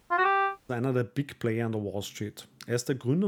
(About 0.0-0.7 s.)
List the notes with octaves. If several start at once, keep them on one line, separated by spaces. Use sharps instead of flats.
F4
F#4
G4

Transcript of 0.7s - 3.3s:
einer der Big Player an der Wall Street. Er ist der Gründer